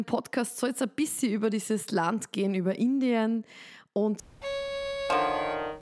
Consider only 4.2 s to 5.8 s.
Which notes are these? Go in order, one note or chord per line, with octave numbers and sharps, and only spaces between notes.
C#5
D3 D#3 F3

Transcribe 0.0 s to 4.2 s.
Podcast soll es ein bisschen über dieses Land gehen, über Indien und